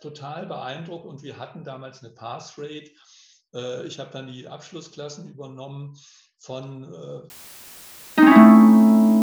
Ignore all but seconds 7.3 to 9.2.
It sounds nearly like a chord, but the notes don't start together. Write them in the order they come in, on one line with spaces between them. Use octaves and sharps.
D#4 C4 C#4 E4 A3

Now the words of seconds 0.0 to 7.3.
total beeindruckt und wir hatten damals eine Pass Rate. Äh, ich habe dann die Abschlussklassen übernommen von äh,